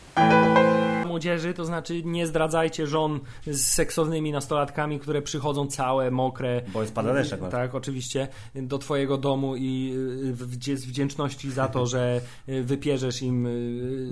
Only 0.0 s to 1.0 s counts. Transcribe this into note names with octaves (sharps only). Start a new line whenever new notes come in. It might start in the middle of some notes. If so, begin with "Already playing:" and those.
A2 E3 G5
B4
B4
C5